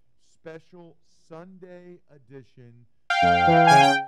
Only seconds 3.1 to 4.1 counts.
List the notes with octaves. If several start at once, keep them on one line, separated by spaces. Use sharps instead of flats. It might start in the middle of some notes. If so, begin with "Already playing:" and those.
Already playing: F5 G5
F2
E3
C#3 G#5
G5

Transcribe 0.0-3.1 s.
Special Sunday edition.